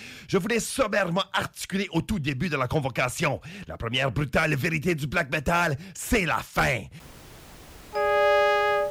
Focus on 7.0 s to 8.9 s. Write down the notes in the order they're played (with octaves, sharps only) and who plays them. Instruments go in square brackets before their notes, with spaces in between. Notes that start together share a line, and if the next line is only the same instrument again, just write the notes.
[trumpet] G#4 [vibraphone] D5